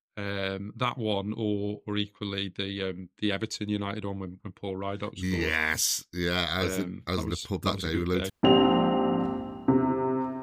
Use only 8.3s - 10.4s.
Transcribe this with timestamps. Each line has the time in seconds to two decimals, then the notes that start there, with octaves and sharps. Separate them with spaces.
8.43 A#1 G#2 C4 D4 G4 F7
9.68 C3